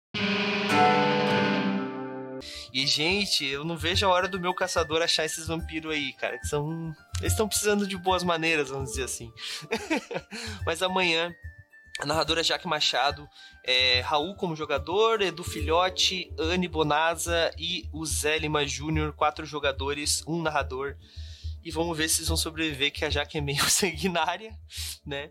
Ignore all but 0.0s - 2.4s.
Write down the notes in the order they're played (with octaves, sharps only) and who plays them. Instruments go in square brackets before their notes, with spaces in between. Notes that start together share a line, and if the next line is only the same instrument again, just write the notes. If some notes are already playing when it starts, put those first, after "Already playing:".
[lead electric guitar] G3 G#3
[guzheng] D3 A4 B4
C3 D4